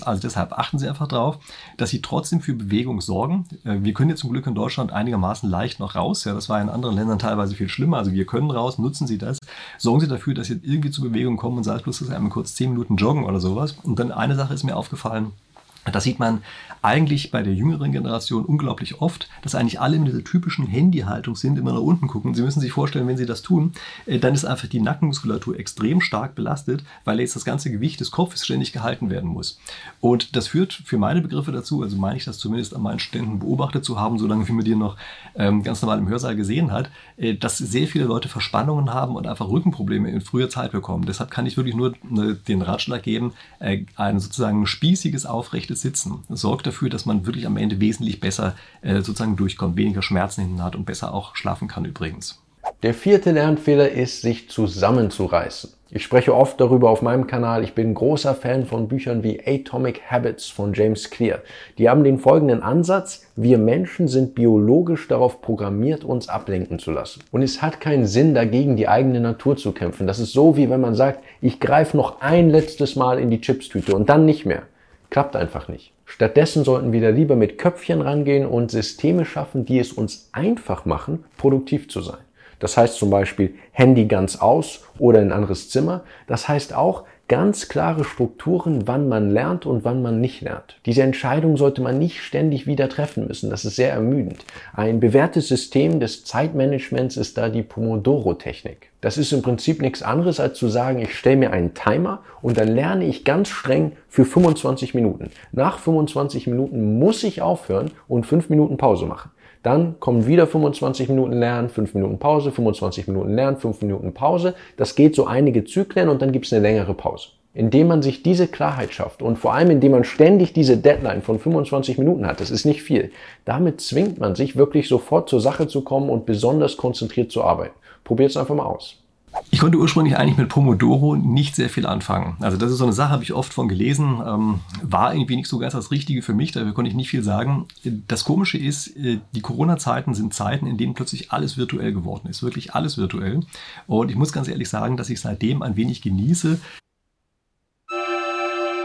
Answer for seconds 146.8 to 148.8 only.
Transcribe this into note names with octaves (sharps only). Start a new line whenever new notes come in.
F4 D5 G5 E6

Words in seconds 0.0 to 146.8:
Also deshalb achten Sie einfach darauf, dass Sie trotzdem für Bewegung sorgen. Äh, wir können jetzt zum Glück in Deutschland einigermaßen leicht noch raus. Ja, das war in anderen Ländern teilweise viel schlimmer. Also wir können raus, nutzen Sie das. Sorgen Sie dafür, dass Sie irgendwie zur Bewegung kommen und sei es bloß, dass Sie einmal kurz zehn Minuten joggen oder sowas. Und dann eine Sache ist mir aufgefallen, aufgefallen das sieht man eigentlich bei der jüngeren Generation unglaublich oft, dass eigentlich alle in dieser typischen Handyhaltung sind, immer nach unten gucken. Sie müssen sich vorstellen, wenn Sie das tun, äh, dann ist einfach die Nackenmuskulatur extrem stark belastet, weil jetzt das ganze Gewicht des Kopfes ständig gehalten werden muss. Und das führt für meine Begriffe dazu, also meine ich das zumindest an meinen Studenten beobachtet zu haben, solange wie man die noch ähm, ganz normal im Hörsaal gesehen hat, äh, dass sehr viele Leute Verspannungen haben und einfach Rückenprobleme in früher Zeit bekommen. Deshalb kann ich wirklich nur äh, den Ratschlag geben, ein sozusagen spießiges, aufrechtes Sitzen sorgt dafür, dass man wirklich am Ende wesentlich besser äh, sozusagen durchkommt, weniger Schmerzen hinten hat und besser auch schlafen kann übrigens. Der vierte Lernfehler ist, sich zusammenzureißen. Ich spreche oft darüber auf meinem Kanal. Ich bin großer Fan von Büchern wie Atomic Habits von James Clear. Die haben den folgenden Ansatz. Wir Menschen sind biologisch darauf programmiert, uns ablenken zu lassen. Und es hat keinen Sinn, dagegen die eigene Natur zu kämpfen. Das ist so, wie wenn man sagt, ich greife noch ein letztes Mal in die Chipstüte und dann nicht mehr. Klappt einfach nicht. Stattdessen sollten wir da lieber mit Köpfchen rangehen und Systeme schaffen, die es uns einfach machen, produktiv zu sein. Das heißt zum Beispiel Handy ganz aus oder in ein anderes Zimmer. Das heißt auch ganz klare Strukturen, wann man lernt und wann man nicht lernt. Diese Entscheidung sollte man nicht ständig wieder treffen müssen. Das ist sehr ermüdend. Ein bewährtes System des Zeitmanagements ist da die Pomodoro-Technik. Das ist im Prinzip nichts anderes, als zu sagen, ich stelle mir einen Timer und dann lerne ich ganz streng für 25 Minuten. Nach 25 Minuten muss ich aufhören und 5 Minuten Pause machen. Dann kommen wieder 25 Minuten Lernen, 5 Minuten Pause, 25 Minuten Lernen, 5 Minuten Pause. Das geht so einige Zyklen und dann gibt es eine längere Pause. Indem man sich diese Klarheit schafft und vor allem indem man ständig diese Deadline von 25 Minuten hat, das ist nicht viel, damit zwingt man sich wirklich sofort zur Sache zu kommen und besonders konzentriert zu arbeiten. Probiert es einfach mal aus. Ich konnte ursprünglich eigentlich mit Pomodoro nicht sehr viel anfangen. Also das ist so eine Sache, habe ich oft von gelesen, ähm, war irgendwie nicht so ganz das Richtige für mich, dafür konnte ich nicht viel sagen. Das Komische ist, äh, die Corona-Zeiten sind Zeiten, in denen plötzlich alles virtuell geworden ist, wirklich alles virtuell. Und ich muss ganz ehrlich sagen, dass ich seitdem ein wenig genieße,